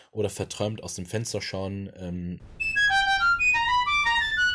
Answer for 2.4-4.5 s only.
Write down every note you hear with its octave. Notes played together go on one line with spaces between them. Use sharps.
E7
G#6
G5
G5
F6
D#7
A#5
B5
D6
A#5
A6
F#6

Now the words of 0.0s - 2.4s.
oder verträumt aus dem Fenster schauen, ähm,